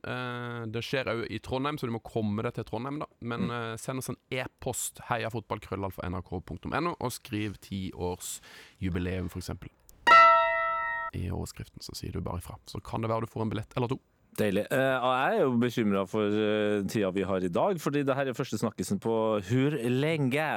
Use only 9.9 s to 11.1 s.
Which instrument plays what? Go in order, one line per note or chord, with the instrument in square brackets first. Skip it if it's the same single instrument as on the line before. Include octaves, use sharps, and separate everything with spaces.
[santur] E5 A#5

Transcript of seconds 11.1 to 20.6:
i overskriften. Så sier du bare ifra. Så kan det være du får en billett eller to. Deilig. Eh, jeg er jo bekymra for eh, tida vi har i dag, fordi det her er første snakkisen på hvor lenge?